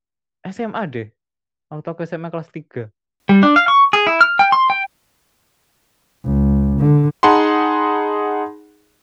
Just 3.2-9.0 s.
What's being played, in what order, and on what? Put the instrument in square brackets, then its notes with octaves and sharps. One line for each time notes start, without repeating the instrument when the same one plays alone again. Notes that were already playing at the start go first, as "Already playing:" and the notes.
[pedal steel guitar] G3
D4
F5
C#6
G#4
E4
F6
G5
C6
G5
[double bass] C#2
D3
[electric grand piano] D#4 G#4 F#5 A5 B5 C6